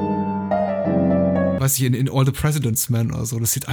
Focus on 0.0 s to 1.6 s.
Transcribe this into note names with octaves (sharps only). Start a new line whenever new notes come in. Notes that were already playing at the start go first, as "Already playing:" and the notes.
Already playing: G2 D#3 G#3 A5
D#5 F5
D5 E5
F#2 C#3 E3 G#3 C4 D5 E5
D5 E5
C#5 D#5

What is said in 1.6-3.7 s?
weiß ich, in, in All the President's Men oder so. Das sieht mhm.